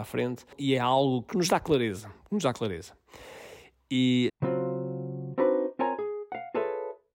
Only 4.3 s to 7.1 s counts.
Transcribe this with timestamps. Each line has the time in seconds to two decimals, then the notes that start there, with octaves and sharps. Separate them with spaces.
4.42 C#3 F#3 C4 F4 F#4
5.38 C4 D4 D#4 F#4 B4
5.79 C4 F4 A#4 C#5 G#5 A#5
5.99 G#4
6.32 F5 F#5
6.54 F4 G#4 A4 B4 C#5 E5